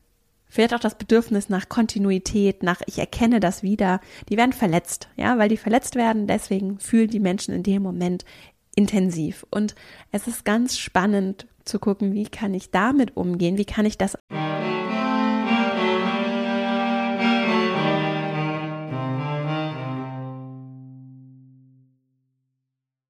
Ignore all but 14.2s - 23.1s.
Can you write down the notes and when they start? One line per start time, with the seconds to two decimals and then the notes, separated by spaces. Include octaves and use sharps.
14.31 D#3 G3
14.59 F#3 A3
14.88 A3 C4
15.45 G3 A#3
15.74 F#3 A3
16.03 G3 A#3
17.17 G3 A#3
17.46 F#3 A3
17.74 D#3 G3
18.32 D#3
18.89 C3
19.17 D3
19.46 D#3
19.75 C3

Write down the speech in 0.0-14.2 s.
vielleicht auch das Bedürfnis nach Kontinuität, nach ich erkenne das wieder, die werden verletzt, ja, weil die verletzt werden, deswegen fühlen die Menschen in dem Moment intensiv. Und es ist ganz spannend zu gucken, wie kann ich damit umgehen, wie kann ich das